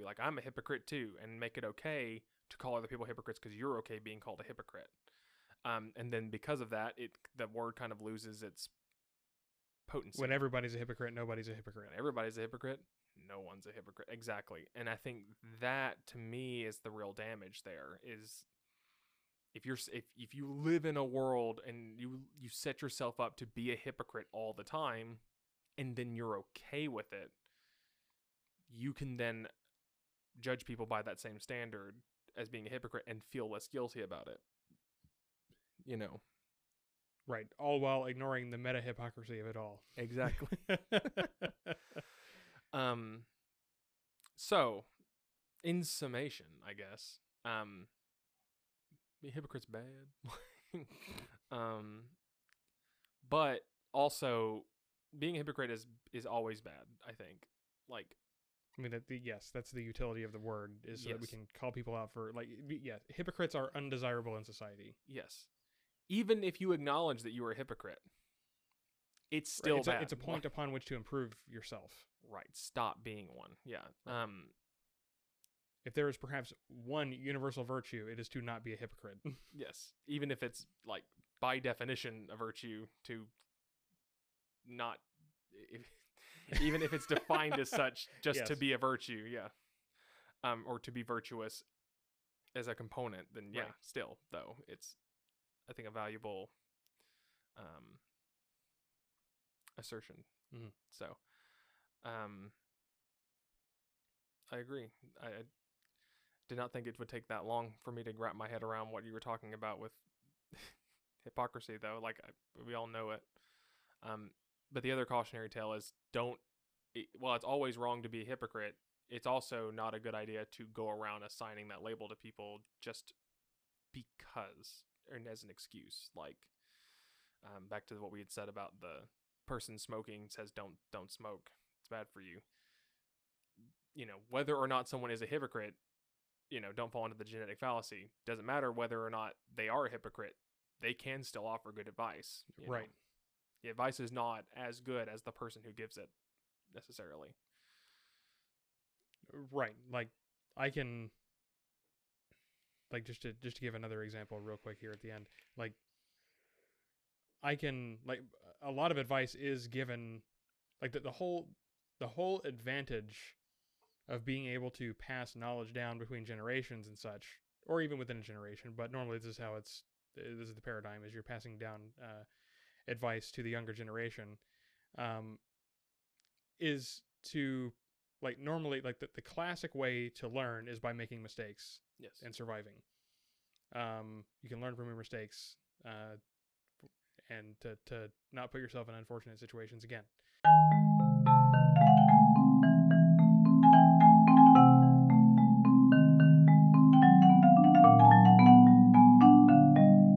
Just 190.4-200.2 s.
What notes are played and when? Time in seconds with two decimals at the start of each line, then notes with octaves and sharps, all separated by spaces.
190.44 D#3 G#5
190.72 G#3
191.00 C3
191.26 C3 A5
191.54 D#3
191.76 F5
191.81 G#3
191.87 F#5
191.97 G5
192.08 A3 G#5
192.36 C4
192.63 E3
192.91 E3
193.19 A3
193.46 C4
193.63 G#5
193.73 E3 G5
194.00 A3 G#5
194.28 C4 G5
194.37 G#5
194.46 G5
194.55 C3 F#5
194.82 E3
195.10 A3
195.38 G#3
195.65 C4
195.92 D#3
196.20 D#3
196.48 G#3
196.74 C4
196.93 G5
197.02 F#3 F#5
197.22 F#5
197.29 B3
197.43 F5
197.57 D4
197.64 F#5
197.75 F5
197.84 A#2 F#5
197.99 G#5
198.05 A5
198.12 F#3
198.25 F#5
198.39 B3
198.46 F#5
198.67 G3
198.94 B3 G#5
199.21 D4 F#5
199.49 D3 F5
199.76 G3 D#5